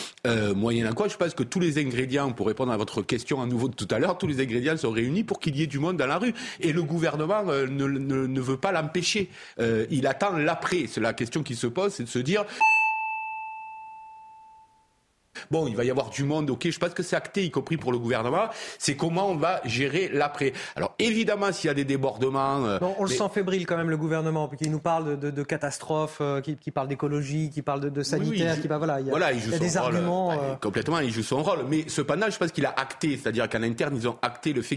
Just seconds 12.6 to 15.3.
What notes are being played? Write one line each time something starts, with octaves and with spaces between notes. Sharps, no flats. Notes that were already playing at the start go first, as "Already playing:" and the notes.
A5 E7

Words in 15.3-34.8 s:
bon, il va y avoir du monde, ok, je pense que c'est acté, y compris pour le gouvernement. C'est comment on va gérer l'après. Alors évidemment, s'il y a des débordements... Euh, on le sent fébrile quand même, le gouvernement qui nous parle de, de, catastrophes, euh, qui, qui, parle d'écologie, qui parle de, de sanitaire, qui bah, voilà, il y a, il des arguments. Euh, complètement, il joue son rôle. Mais cependant, je pense qu'il a acté, c'est-à-dire qu'en interne, ils ont acté le fait